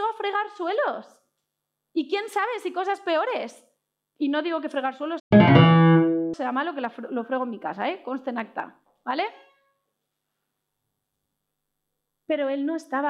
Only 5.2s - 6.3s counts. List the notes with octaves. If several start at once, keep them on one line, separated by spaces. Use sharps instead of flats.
G#3
F3
C#3
E3